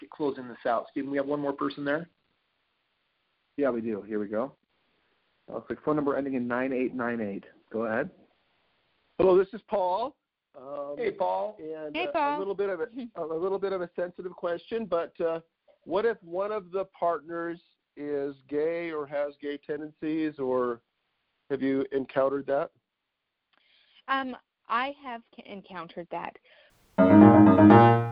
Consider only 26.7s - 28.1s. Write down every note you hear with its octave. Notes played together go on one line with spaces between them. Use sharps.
F#2
G#2
A#2
G#2
F#2
G#2
A#2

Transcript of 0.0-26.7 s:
at closing this out. Stephen, we have one more person there. Yeah, we do. Here we go. Looks like phone number ending in nine eight nine eight. Go ahead. Hello, this is Paul. Um, hey, Paul. And hey, uh, Paul. a little bit of a, a little bit of a sensitive question, but uh, what if one of the partners is gay or has gay tendencies, or have you encountered that? Um, I have encountered that.